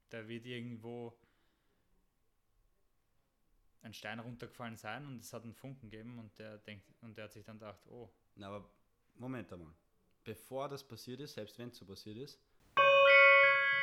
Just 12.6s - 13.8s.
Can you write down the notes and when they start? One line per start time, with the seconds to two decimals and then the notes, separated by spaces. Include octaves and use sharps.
12.77 C#5 C#6 G6 D#7 F#7
13.05 F6 B6 C#7
13.43 G#6